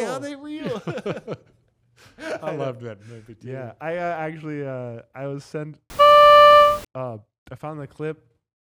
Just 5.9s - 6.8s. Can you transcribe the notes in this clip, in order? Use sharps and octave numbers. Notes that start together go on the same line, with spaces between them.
D5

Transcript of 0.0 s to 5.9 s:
How real. they real? I loved that movie too. Yeah, I uh, actually uh, I was sent.